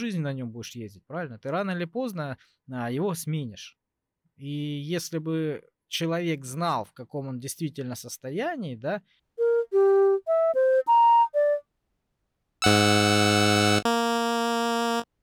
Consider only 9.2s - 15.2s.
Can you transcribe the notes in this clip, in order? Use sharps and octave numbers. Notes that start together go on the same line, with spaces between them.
A#4
G4
E5
C5
A#5
D5
G#2 F#5 E6
A#3